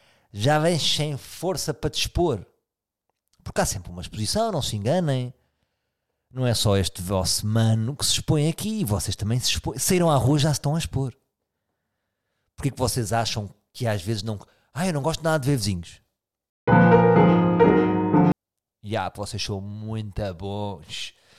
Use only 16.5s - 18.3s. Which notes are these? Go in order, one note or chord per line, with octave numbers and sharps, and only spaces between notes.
A#2 F3 B4
A#4
G#2 F3 G#4
A#4
G#2 F#3 G#4
D3 F3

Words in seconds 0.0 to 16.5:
já vens sem força para te expor. Porque há sempre uma exposição, não se enganem. Não é só este vosso mano que se expõe aqui, vocês também se expõem. Saíram à rua já se estão a expor. Porquê que vocês acham que às vezes não. Ah, eu não gosto nada de ver vizinhos.